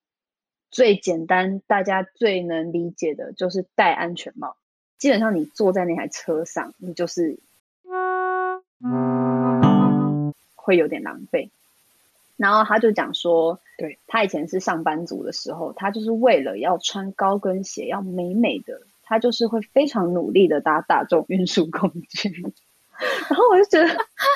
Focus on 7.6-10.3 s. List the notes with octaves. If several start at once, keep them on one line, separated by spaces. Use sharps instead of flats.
F#4
C3 B3
D3 G3